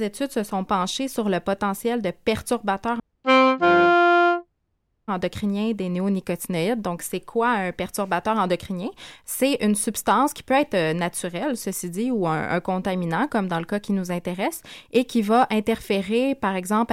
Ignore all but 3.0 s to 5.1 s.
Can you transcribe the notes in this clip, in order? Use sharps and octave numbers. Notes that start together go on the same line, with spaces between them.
C4
G2 F3 F4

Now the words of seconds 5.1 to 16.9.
endocriniens des néonicotinoïdes. Donc, c'est quoi un perturbateur endocrinien? C'est une substance qui peut être euh, naturelle, ceci dit, ou un, un, contaminant, comme dans le cas qui nous intéresse, et qui va interférer, par exemple,